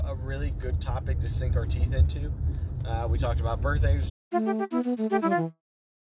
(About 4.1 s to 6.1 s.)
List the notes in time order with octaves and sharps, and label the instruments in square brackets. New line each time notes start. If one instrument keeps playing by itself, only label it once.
[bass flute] A3 [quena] F4
[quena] G4
G4
[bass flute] B3 [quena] E4
[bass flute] B3
A3
[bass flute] A3 [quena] G4
[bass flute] G3 [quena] E4
[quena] F4
[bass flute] E3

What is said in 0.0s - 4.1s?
a really good topic to sink our teeth into. Uh, we talked about birthdays. We